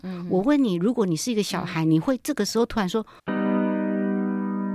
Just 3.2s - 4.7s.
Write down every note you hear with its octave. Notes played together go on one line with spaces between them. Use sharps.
G3 B3 D#4